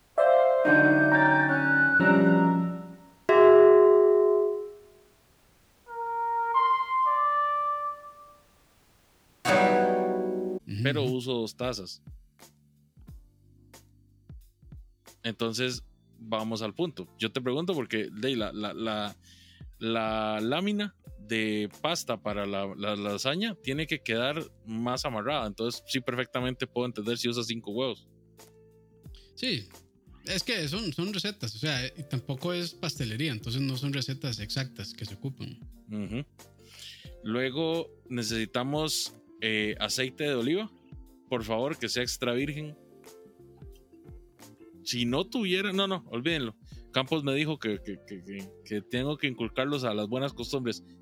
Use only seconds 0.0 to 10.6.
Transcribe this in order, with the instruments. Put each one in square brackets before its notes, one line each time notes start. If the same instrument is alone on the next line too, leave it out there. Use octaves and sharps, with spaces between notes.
[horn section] C5 [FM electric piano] D5 E5 [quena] F5
[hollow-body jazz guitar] D3 F#3 D#4 [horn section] D4 [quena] G6
[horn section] C#4 G5 [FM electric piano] A#5 A6
[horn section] C#4 [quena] F#6
[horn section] B2 E5 A#5 [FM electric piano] F3 C#4 [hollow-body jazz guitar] G3 D4
[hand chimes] F#4 G#4 E5
[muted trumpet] A#4
C6
D5
[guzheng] F#3 G3 B3 D#4 E4 F#4